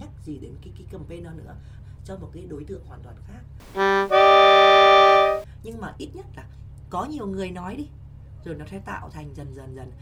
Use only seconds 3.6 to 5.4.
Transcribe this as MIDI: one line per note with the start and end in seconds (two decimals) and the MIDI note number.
3.77 4.01 55
4.12 5.36 67
4.12 5.36 74
4.12 5.36 75